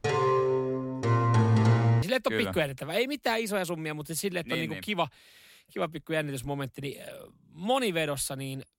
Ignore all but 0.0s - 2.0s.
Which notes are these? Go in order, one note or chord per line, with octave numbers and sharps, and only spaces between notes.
D3
C3
A#2
A2
C3
A#2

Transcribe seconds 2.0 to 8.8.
Silleen, että on pikku jännittävää. Ei mitään isoja summia, mutta silleen, että on niin Niin, kuin niin. kiva, kiva pikku jännitysmomentti, niin äh, monivedossa, niin